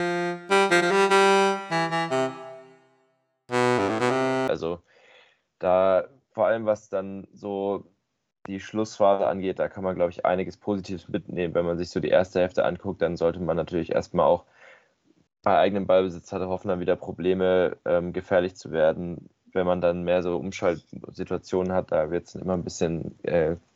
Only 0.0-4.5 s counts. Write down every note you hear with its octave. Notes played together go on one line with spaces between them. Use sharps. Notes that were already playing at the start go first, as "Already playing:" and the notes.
Already playing: F3
G3
F3
F3
G3
G3
E3
E3
C3
B2
G2
A2
B2
C3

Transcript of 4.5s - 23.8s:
Also da vor allem, was dann so die Schlussphase angeht, da kann man, glaube ich, einiges Positives mitnehmen. Wenn man sich so die erste Hälfte anguckt, dann sollte man natürlich erstmal auch bei eigenem Ballbesitz hatte Hoffenheim wieder Probleme, ähm, gefährlich zu werden. Wenn man dann mehr so Umschaltsituationen hat, da wird es immer ein bisschen, äh,